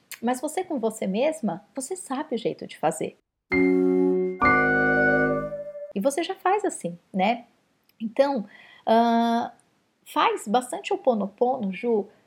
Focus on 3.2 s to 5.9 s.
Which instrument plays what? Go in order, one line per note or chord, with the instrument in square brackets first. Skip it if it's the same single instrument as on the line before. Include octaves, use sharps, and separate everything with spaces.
[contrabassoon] F#3 [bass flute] C#4 [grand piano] C7
[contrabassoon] G#1 [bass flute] D5 [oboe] F#5 [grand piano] D6 C7